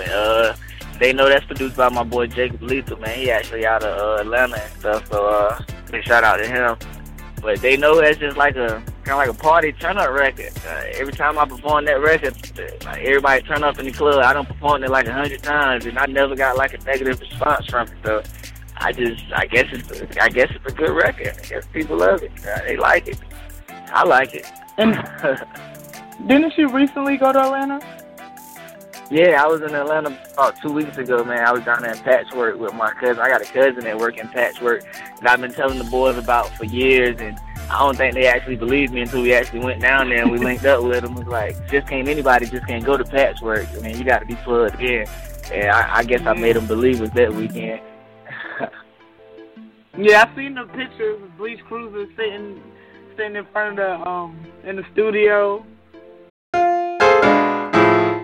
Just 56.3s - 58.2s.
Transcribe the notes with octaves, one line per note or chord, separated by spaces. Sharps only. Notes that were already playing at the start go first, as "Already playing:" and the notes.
F4
G#4 A4 C5 F5 G#5
B2 G#3 D4 F5
A2 F3 E4 G#4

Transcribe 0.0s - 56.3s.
it. Uh, they know that's produced by my boy Jacob Lethal, man. He actually out of uh, Atlanta and stuff. So uh, big shout out to him. But they know that's just like a kind of like a party turn up record. Uh, every time I perform that record, like everybody turn up in the club. I don't perform it like a hundred times, and I never got like a negative response from it. So I just, I guess it's, I guess it's a good record. I guess people love it. Uh, they like it. I like it. And didn't you recently go to Atlanta? Yeah, I was in Atlanta about two weeks ago, man. I was down there in Patchwerk with my cousin. I got a cousin that work in Patchwerk that I've been telling the boys about for years, and I don't think they actually believed me until we actually went down there and we linked up with them. It was like, just can't anybody just can't go to Patchwerk. I mean, you got to be plugged in. And I, I guess I made them believe it that weekend. Yeah, I seen the pictures of Bleach Cruiser sitting sitting in front of the um in the studio.